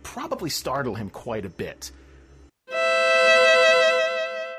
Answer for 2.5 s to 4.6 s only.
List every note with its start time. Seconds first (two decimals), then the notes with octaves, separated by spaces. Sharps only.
2.73 C5 E5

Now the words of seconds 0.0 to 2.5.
probably startle him quite a bit.